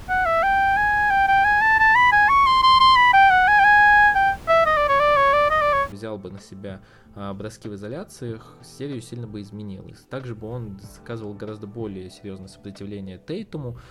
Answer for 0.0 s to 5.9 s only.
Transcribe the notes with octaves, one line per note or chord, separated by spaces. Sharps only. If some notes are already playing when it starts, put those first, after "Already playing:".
F#5
E5
G5
G#5
G5
G5
G#5
A5
A5
B5
G#5
C#6
C6
C6
C6
B5
G5
F#5
G#5
G5
G#5
G5
E5
D#5
D5
C#5
D5
C#5
D5
D#5
D5
C#5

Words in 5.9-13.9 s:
взял бы на себя а, броски в изоляциях, серию сильно бы изменилась. Также бы он заказывал гораздо более серьезное сопротивление Тейтуму,